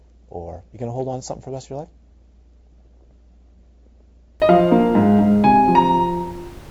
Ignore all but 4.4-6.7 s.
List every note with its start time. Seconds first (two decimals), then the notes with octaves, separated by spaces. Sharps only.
4.42 D#5
4.49 F3 F5
4.71 A#3
4.95 G#2
5.19 G#2
5.44 C3 G#5
5.68 F3
5.75 A#5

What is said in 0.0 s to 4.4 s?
or you going to hold on to something for the rest of your life?